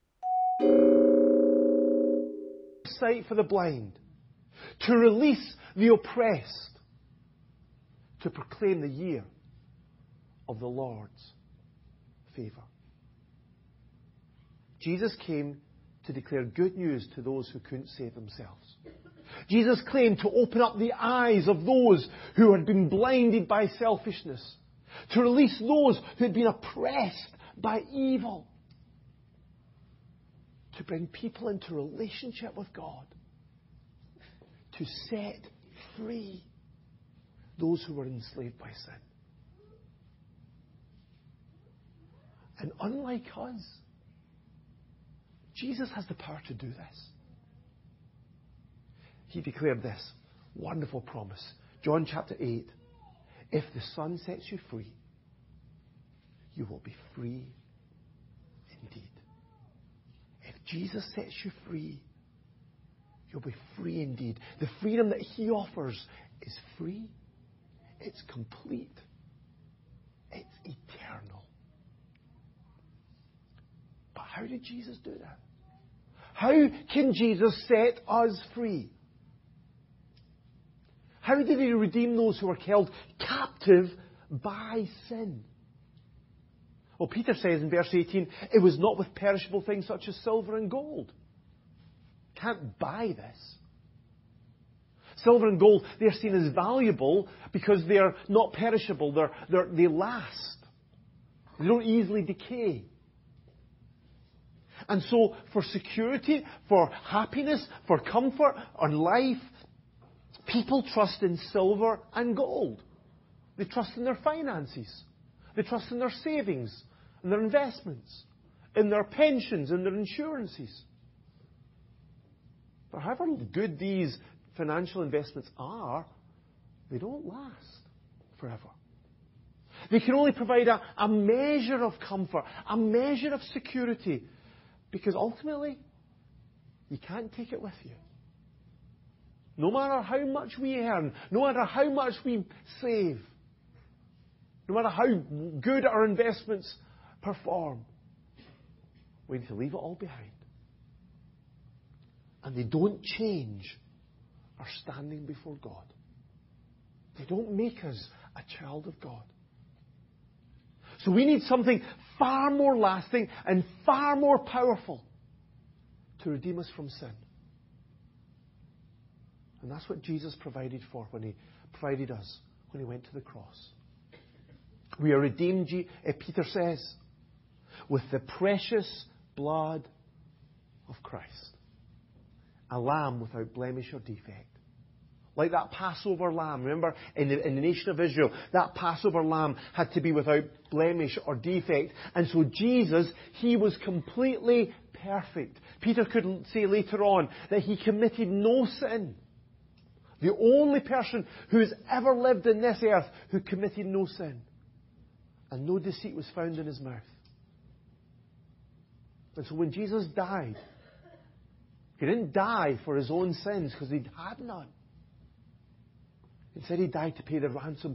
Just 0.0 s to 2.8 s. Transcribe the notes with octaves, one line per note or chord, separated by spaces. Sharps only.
F#5
B3 D#4 G4 G#4 C5 C#5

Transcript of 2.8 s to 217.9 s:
sight for the blind, to release the oppressed, to proclaim the year of the Lord's favour. Jesus came to declare good news to those who couldn't save themselves. Jesus claimed to open up the eyes of those who had been blinded by selfishness, to release those who had been oppressed by evil, to bring people into relationship with God, to set free those who were enslaved by sin. And unlike us, Jesus has the power to do this. He declared this wonderful promise. John chapter 8. If the Son sets you free, you will be free indeed. If Jesus sets you free, you'll be free indeed. The freedom that He offers is free, it's complete, it's eternal. But how did Jesus do that? How can Jesus set us free? How did he redeem those who were held captive by sin? Well, Peter says in verse 18, it was not with perishable things such as silver and gold. Can't buy this. Silver and gold, they're seen as valuable because they're not perishable. They're, they're, they last. They don't easily decay. And so, for security, for happiness, for comfort, on life, people trust in silver and gold. They trust in their finances. They trust in their savings in their investments, in their pensions, in their insurances. But however good these financial investments are, they don't last forever. They can only provide a, a measure of comfort, a measure of security, because ultimately, you can't take it with you. No matter how much we earn, no matter how much we save, no matter how good our investments perform. We need to leave it all behind. And they don't change our standing before God. They don't make us a child of God. So we need something far more lasting and far more powerful to redeem us from sin. And that's what Jesus provided for when he provided us when he went to the cross. We are redeemed, eh, Peter says, with the precious blood of Christ. A lamb without blemish or defect. Like that Passover lamb. Remember, in the, in the nation of Israel, that Passover lamb had to be without blemish or defect. And so Jesus, he was completely perfect. Peter could say later on that he committed no sin. The only person who has ever lived in this earth who committed no sin. And no deceit was found in his mouth. And so when Jesus died, he didn't die for his own sins because he had none. Instead, he died to pay the ransom